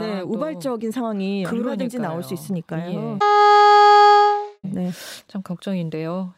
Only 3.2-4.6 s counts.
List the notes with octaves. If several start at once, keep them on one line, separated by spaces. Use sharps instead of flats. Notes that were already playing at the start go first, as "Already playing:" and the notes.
G#4